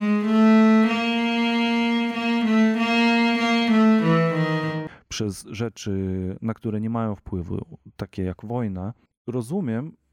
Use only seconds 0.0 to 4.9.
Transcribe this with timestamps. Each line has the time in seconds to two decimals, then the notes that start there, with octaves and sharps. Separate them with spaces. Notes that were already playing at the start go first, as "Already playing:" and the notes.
Already playing: G#3
0.25 A3
0.88 A#3
2.14 A#3
2.45 A3
2.78 A#3
3.39 A#3
3.71 A3
4.03 E3
4.34 D#3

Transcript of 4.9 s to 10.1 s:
przez rzeczy, na które nie mają wpływu, takie jak wojna, rozumiem,